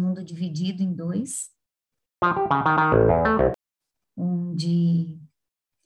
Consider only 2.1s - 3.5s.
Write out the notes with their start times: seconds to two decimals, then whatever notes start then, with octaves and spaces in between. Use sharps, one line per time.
2.22 F3
2.36 G4
2.51 C#3
2.66 D#3
2.78 D#3
2.92 A1
3.09 E2
3.25 A3
3.39 C2